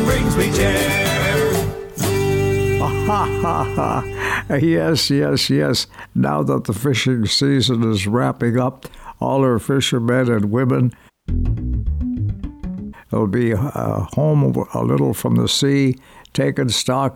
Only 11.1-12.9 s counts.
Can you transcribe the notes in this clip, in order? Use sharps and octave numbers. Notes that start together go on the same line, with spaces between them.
E1
A1
B1
G#2
D2
B3
G#2
G3
D4
F#3
C#2